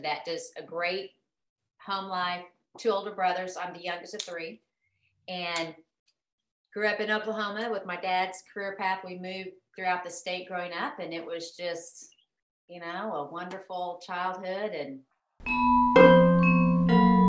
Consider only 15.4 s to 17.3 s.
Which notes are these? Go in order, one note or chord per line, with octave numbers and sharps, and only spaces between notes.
B3 A5 B5
F2 C5
B3 C#6
F#3 A#3 A4 B5